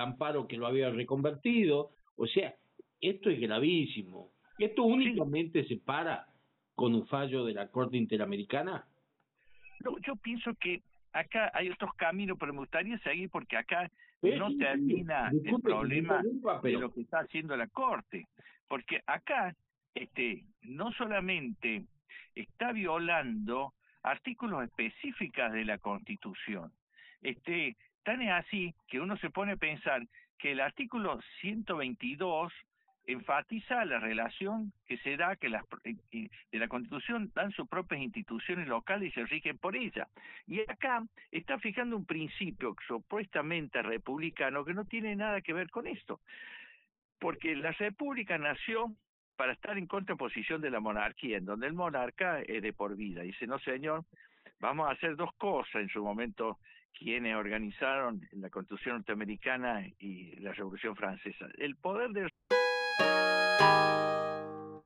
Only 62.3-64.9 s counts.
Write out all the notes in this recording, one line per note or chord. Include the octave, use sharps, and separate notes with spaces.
B4 G#5
F#3 D#4 A#4 C#5 D#5
G#2 D#3 G4 G#4 B5